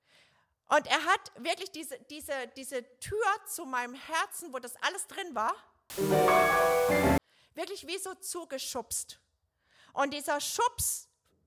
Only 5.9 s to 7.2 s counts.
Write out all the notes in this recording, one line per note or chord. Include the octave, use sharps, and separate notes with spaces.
D#3 G3
F#4 A#4 C5 D5 F#5
E5 F#5 C#6 D6 G#6 C#7
B4 E5 G5 D6
F#2 C#4 D4 D5 A6 C7
D#2 C3 C#4 A5